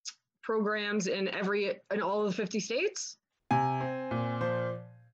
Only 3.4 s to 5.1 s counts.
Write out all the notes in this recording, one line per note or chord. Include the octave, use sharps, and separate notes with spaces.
C3 G#5
C4
A#2
F3 C5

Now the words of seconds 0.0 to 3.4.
programs in every in all of the fifty states?